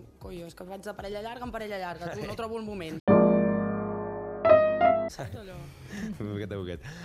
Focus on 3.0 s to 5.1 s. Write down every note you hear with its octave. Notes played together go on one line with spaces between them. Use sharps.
G#1 G#2 F3 A#3 D5
E5
D#5
F5
E5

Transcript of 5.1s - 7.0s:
saps allò? Poquet a poquet.